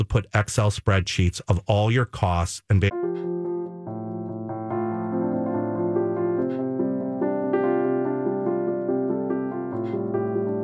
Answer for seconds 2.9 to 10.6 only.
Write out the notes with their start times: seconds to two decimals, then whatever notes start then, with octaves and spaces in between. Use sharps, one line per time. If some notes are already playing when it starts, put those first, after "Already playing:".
2.91 F4
3.03 F3 G4
3.24 F3
3.45 F3
3.66 F3
3.86 A2
4.08 F3
4.29 A2
4.49 A2
4.70 A2 F4
4.91 F3
5.12 F3 C4
5.22 D4
5.32 A2 C4
5.46 F4
5.54 A2 D4
5.75 F3 F4
5.96 F3 G4
6.16 F3 F4
6.38 C3 C4
6.59 C3
6.79 G3 C4
7.00 C3
7.21 G3 D4
7.43 C3
7.53 G4
7.63 C3 F4
7.84 C3
8.05 C3 D4
8.26 G3
8.46 G3 F4
8.68 G3
8.88 C3 G4
9.09 G3 A4
9.30 C3 G4
9.51 C3 F4
9.72 A2 F4
9.93 G3
10.14 A2 G4
10.35 G3
10.47 D4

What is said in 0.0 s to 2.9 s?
put Excel spreadsheets of all your costs and be